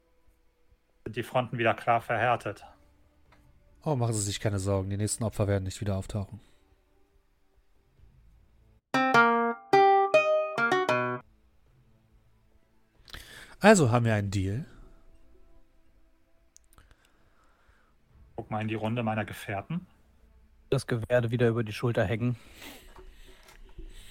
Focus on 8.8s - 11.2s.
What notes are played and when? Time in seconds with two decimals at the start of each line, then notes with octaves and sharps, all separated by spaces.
8.94 C4
9.14 A#3
9.73 G4
10.14 D#5
10.58 A#3
10.72 F#4
10.89 B2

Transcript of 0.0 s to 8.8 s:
sind die Fronten wieder klar verhärtet. Oh, machen Sie sich keine Sorgen, die nächsten Opfer werden nicht wieder auftauchen.